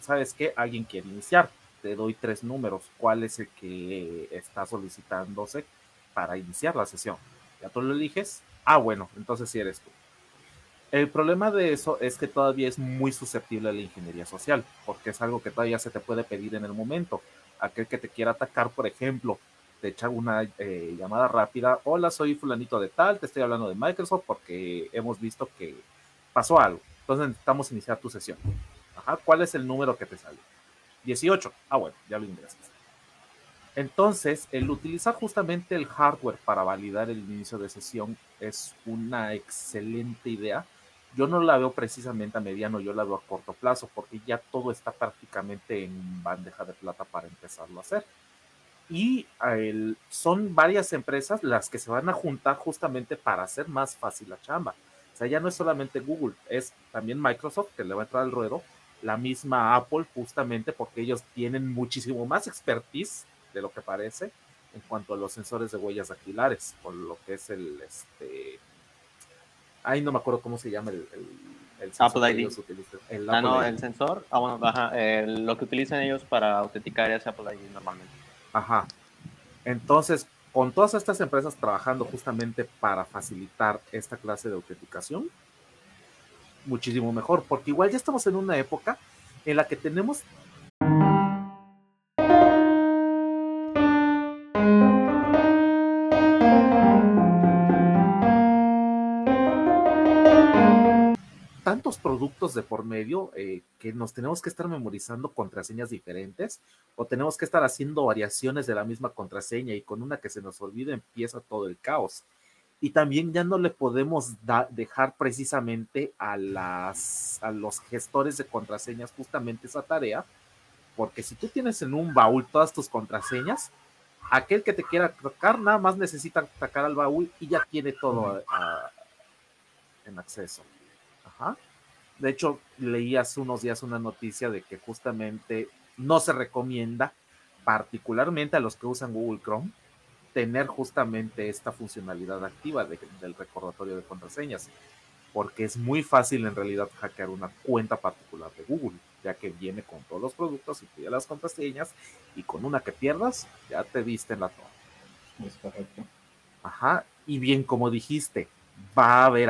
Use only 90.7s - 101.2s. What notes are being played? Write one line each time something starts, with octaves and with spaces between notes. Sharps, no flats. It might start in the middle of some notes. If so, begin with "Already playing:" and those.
D#3
G3
D#4
F4
D#4
D4
G#3
C4
D4
D4
D#4
D#4
A#3
C4
A#3
G3
G#3
F3
F3
F3
G3
A#3
C4
D#4
F4
D#4
D#4
D#4
D4
G#3
A#3
A#3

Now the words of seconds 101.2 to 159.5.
tantos productos de por medio eh, que nos tenemos que estar memorizando contraseñas diferentes o tenemos que estar haciendo variaciones de la misma contraseña y con una que se nos olvide empieza todo el caos. Y también ya no le podemos dejar precisamente a, las, a los gestores de contraseñas justamente esa tarea, porque si tú tienes en un baúl todas tus contraseñas, aquel que te quiera atacar nada más necesita atacar al baúl y ya tiene todo en acceso. De hecho, leí hace unos días una noticia de que justamente no se recomienda, particularmente a los que usan Google Chrome, tener justamente esta funcionalidad activa del recordatorio de contraseñas, porque es muy fácil en realidad hackear una cuenta particular de Google, ya que viene con todos los productos, y incluye las contraseñas, y con una que pierdas, ya te diste en la torre. Es correcto. Ajá, y bien como dijiste, va a haber